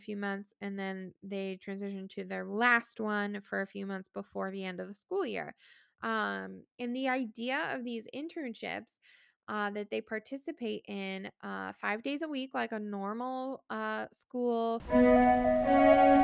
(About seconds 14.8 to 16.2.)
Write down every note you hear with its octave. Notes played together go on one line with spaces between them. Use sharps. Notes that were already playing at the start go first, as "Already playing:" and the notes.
B3 D#5
F#5
F#5
D#5
C#4 F#5
D#5
F#5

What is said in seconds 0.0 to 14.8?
few months, and then they transition to their last one for a few months before the end of the school year. Um, and the idea of these internships uh, that they participate in uh, five days a week, like a normal uh, school